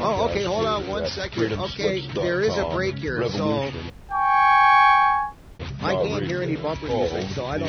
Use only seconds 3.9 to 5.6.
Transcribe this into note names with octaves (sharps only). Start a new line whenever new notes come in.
G5 G#5 C#6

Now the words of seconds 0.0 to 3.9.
Oh, okay, hold on here one at second. Okay, there is a break here, so